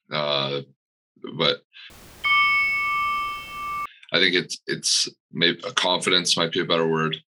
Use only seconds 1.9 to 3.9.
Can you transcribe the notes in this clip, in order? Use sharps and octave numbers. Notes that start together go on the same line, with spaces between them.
D6 C#7 G7